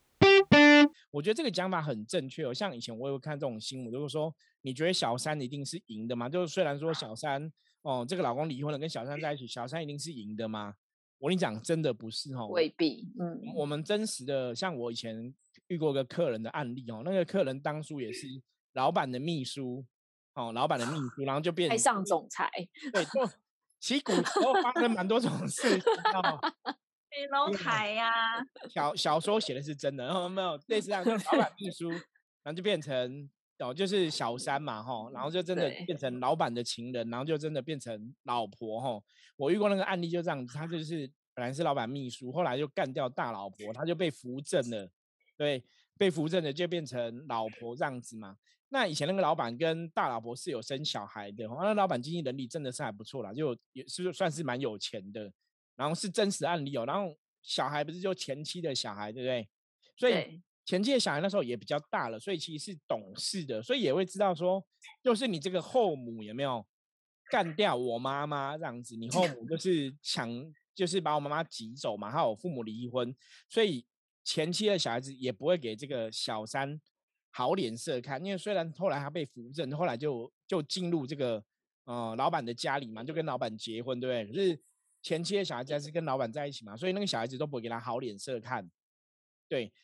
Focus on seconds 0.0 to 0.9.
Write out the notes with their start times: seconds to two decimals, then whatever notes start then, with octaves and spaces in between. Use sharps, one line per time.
0.23 G4
0.53 D4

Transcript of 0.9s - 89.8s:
我觉得这个讲法很正确哦。像以前我有看这种新闻，就是说你觉得小三一定是赢的吗？就是虽然说小三哦，这个老公离婚了，跟小三在一起，小三一定是赢的吗？我跟你讲，真的不是哦，未必。嗯，我们真实的，像我以前遇过个客人的案例哦，那个客人当初也是老板的秘书哦，老板的秘书，然后就变台上总裁，对，就。其实古时候发生蛮多种事，哦，飞楼台呀。小小说写的是真的，然后没有类似这样，老板秘书，然后就变成哦，就是小三嘛，哈，然后就真的变成老板的情人，然后就真的变成老婆，哈。我遇过那个案例就这样子，他就是本来是老板秘书，后来就干掉大老婆，他就被扶正了，对，被扶正的就变成老婆这样子嘛。那以前那个老板跟大老婆是有生小孩的，那老板经济能力真的是还不错啦，就也是算是蛮有钱的。然后是真实案例哦，然后小孩不是就前妻的小孩，对不对？所以前妻的小孩那时候也比较大了，所以其实是懂事的，所以也会知道说，就是你这个后母有没有干掉我妈妈这样子？你后母就是抢，就是把我妈妈挤走嘛，还有父母离婚，所以前妻的小孩子也不会给这个小三。好脸色看，因为虽然后来他被扶正，后来就就进入这个呃老板的家里嘛，就跟老板结婚，对不对？可是前妻的小孩子还是跟老板在一起嘛，所以那个小孩子都不会给他好脸色看，对。